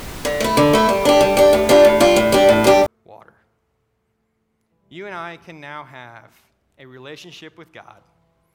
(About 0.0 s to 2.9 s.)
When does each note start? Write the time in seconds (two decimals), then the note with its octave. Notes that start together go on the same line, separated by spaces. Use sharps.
0.25 D3
0.40 A3 E4
0.57 D3
0.73 A3 E4
0.89 G3
1.05 D4 G4
1.21 G3
1.37 D4 G4
1.53 A2
1.69 G3 D4 F4
1.85 A2
2.00 G3 D4 F4
2.16 A2
2.32 G3 D4 G4
2.49 A2
2.64 G3 D4 G4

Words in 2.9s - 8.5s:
water. You and I can now have a relationship with God